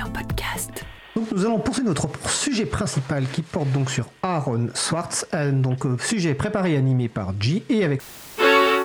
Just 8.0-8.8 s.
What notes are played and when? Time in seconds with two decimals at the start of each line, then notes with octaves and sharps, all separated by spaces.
8.38 C#4 F#4 A4 C#5